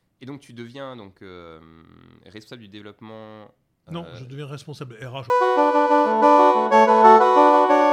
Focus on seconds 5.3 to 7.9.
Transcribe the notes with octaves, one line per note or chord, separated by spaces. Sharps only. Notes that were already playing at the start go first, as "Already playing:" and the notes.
Already playing: B4
F#4
D4
D4
D4
A3
D4 B4
F#4
A3
A3 C#5
A3 B4
F#4 A4
F#4 B4
D4
F#4
D4 C#5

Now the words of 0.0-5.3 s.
et donc tu deviens donc euh, responsable du développement. Non, euh, je deviens responsable RH.